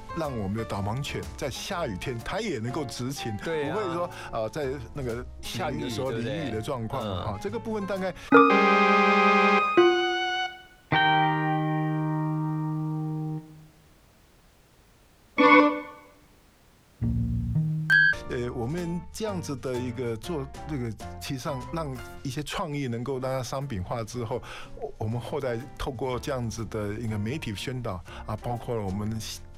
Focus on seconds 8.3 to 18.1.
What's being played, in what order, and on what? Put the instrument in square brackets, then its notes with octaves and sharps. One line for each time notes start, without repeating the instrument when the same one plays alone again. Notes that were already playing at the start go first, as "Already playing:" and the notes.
[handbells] C#4 A#4 D6 [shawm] D#6
[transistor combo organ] G3 G#3 C5
[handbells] F4 [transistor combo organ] F#5
[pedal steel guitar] D#3 G4 A#4 G5
[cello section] D4 [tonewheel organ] B4 C#6
[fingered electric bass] D1 A#1 A#3
D#3
[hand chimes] G6 G#6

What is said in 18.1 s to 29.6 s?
呃我们这样子的一个做这个，其实上让一些创意能够让它商品化之后，我们后来透过这样子的一个媒体宣导啊，包括了我们。